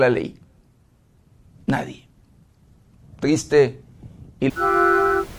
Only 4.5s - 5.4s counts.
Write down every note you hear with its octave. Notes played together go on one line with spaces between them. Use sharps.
F4 G4 E6 F#6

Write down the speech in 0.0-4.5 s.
la ley. Nadie. Triste y